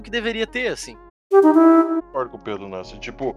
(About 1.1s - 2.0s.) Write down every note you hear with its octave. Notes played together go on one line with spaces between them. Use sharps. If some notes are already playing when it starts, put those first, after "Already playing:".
G4
D#4
E4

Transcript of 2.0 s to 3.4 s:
concordo com o Pedro nessa. Tipo,